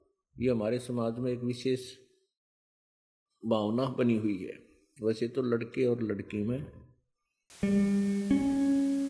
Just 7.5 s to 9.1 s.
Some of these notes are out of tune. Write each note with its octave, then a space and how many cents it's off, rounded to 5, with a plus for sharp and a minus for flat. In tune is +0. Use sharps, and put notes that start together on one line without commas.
G3 +30
C#4 -5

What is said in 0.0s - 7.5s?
ये हमारे समाज में एक विशेष भावना बनी हुई है। वैसे तो लड़के और लड़की में